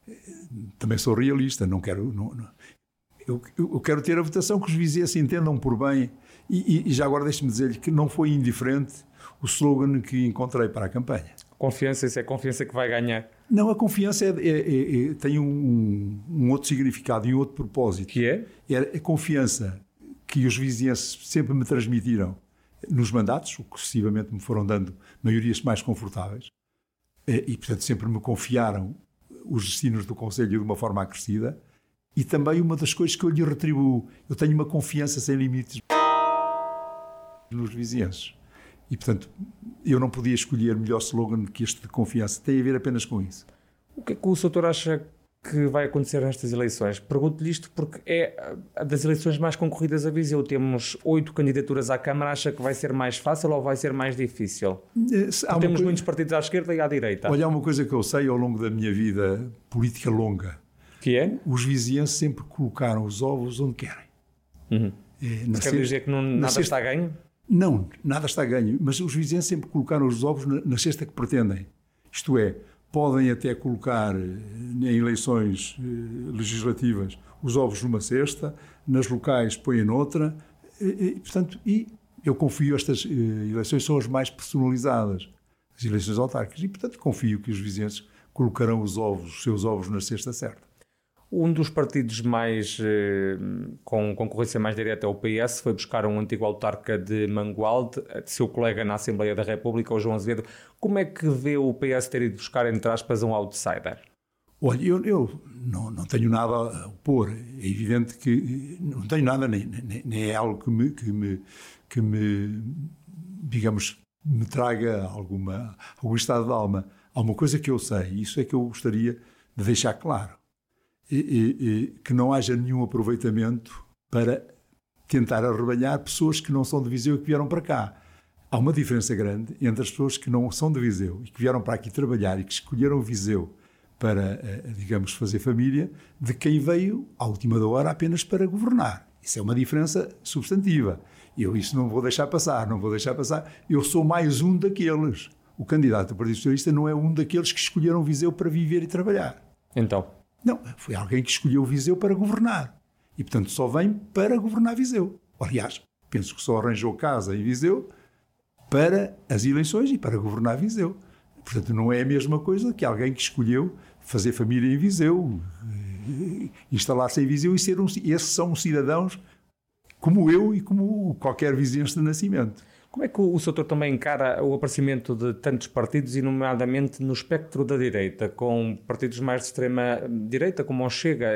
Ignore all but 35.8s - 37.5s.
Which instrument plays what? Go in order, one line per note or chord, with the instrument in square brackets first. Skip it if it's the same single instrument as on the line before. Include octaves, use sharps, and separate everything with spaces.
[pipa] D#3 G3 D#4 E4